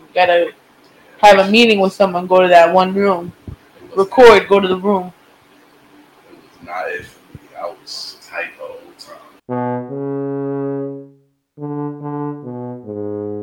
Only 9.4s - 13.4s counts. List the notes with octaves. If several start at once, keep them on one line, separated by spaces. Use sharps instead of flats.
B2
C#3
D3
D3
B2
G#2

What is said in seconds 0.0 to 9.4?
You gotta have a meeting with someone. Go to that one room. it. It was- Record. Go to the room. It was not it for me. I was tight the whole time.